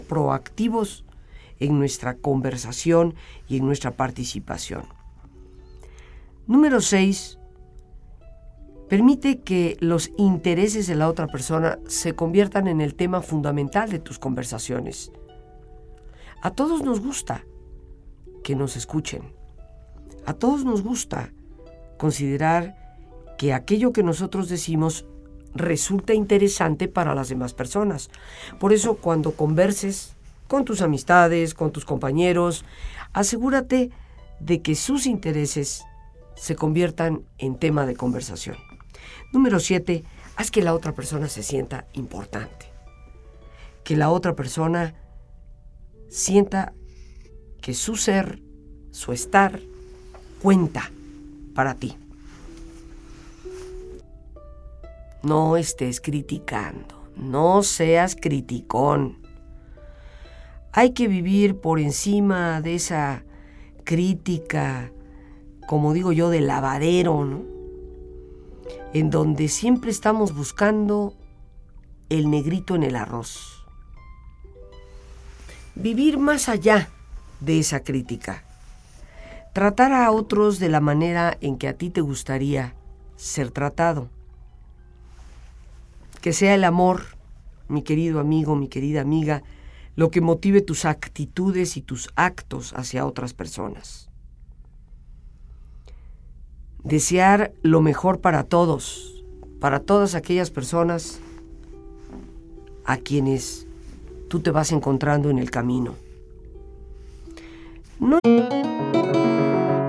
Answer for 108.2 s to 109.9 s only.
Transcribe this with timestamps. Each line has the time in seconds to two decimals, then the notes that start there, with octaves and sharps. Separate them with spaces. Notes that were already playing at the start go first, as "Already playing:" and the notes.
108.24 A#3
108.38 B3
108.51 C#4
108.63 A#3 D#4
108.79 C#3
108.93 F#3 E4
109.03 F#4
109.09 C#3 E4
109.24 A#3
109.38 C#3
109.53 F#3
109.68 C#3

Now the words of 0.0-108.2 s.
proactivos en nuestra conversación y en nuestra participación. Número 6. Permite que los intereses de la otra persona se conviertan en el tema fundamental de tus conversaciones. A todos nos gusta que nos escuchen. A todos nos gusta considerar que aquello que nosotros decimos resulta interesante para las demás personas. Por eso cuando converses con tus amistades, con tus compañeros, asegúrate de que sus intereses se conviertan en tema de conversación. Número siete, haz que la otra persona se sienta importante. Que la otra persona sienta que su ser, su estar, cuenta para ti. No estés criticando, no seas criticón. Hay que vivir por encima de esa crítica, como digo yo, de lavadero, ¿no? En donde siempre estamos buscando el negrito en el arroz. Vivir más allá de esa crítica. Tratar a otros de la manera en que a ti te gustaría ser tratado. Que sea el amor, mi querido amigo, mi querida amiga, lo que motive tus actitudes y tus actos hacia otras personas desear lo mejor para todos, para todas aquellas personas a quienes tú te vas encontrando en el camino. No